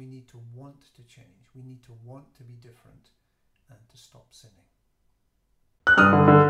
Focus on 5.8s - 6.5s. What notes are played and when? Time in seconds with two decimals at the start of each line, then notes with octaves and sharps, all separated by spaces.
5.87 F#6
5.97 G2 D#6 F6
6.13 D3
6.28 D3